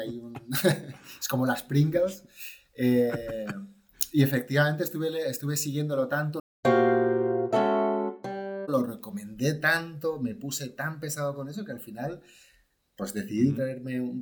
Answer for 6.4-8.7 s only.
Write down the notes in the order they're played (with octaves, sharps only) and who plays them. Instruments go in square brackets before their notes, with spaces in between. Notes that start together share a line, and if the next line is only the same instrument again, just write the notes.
[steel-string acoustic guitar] A#2 F#4 G4 C5 F5
G#3 C#4 F#4 A4 E5
G3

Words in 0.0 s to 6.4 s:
ahí un... es como las Pringles. Eh, y efectivamente estuve, estuve siguiéndolo tanto,